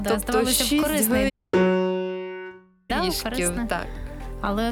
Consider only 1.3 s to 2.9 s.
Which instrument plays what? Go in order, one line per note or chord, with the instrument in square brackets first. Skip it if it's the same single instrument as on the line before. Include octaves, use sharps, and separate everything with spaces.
[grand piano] F#3